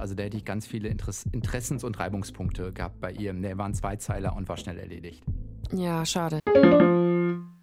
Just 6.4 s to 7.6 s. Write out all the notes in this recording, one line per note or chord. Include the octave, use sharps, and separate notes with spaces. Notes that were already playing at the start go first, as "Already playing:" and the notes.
G#4
C#4
F3
D4
F3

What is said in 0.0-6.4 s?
Also da hätte ich ganz viele Interess Interessens- und Reibungspunkte gehabt bei ihr. Ne, waren Zweizeiler und war schnell erledigt. Ja, schade.